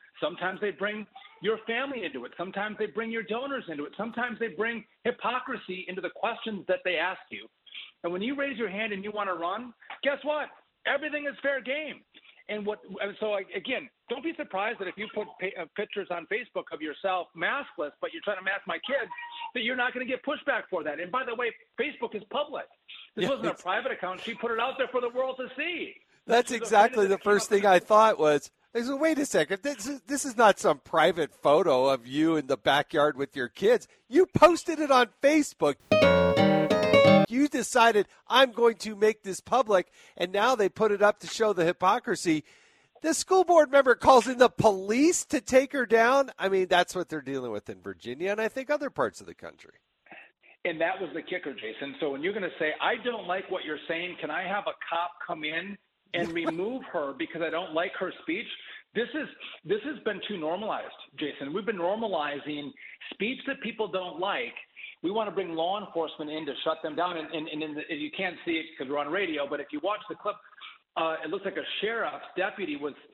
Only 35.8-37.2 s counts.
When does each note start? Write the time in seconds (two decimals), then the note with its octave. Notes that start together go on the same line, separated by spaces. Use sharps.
35.92 D#5
36.02 F2 C#5
36.37 D#3 G3
36.70 F2 D#5
36.83 C5
36.93 C#5
37.04 D#3 G3